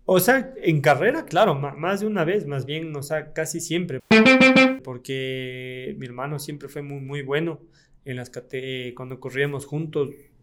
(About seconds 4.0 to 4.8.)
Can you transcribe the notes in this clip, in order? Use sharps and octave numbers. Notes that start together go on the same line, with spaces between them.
A3
C4
C4
C4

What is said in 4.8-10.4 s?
porque mi hermano siempre fue muy, muy bueno en las cuando corríamos juntos,